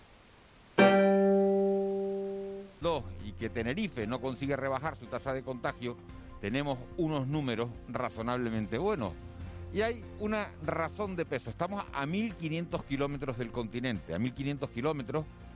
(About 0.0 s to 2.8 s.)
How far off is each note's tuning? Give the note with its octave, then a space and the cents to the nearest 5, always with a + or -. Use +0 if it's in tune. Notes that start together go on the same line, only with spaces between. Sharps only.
G3 +0 G5 -10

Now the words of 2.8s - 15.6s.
2 y que Tenerife no consigue rebajar su tasa de contagio, tenemos unos números razonablemente buenos. Y hay una razón de peso. Estamos a 1.500 kilómetros del continente, a 1.500 kilómetros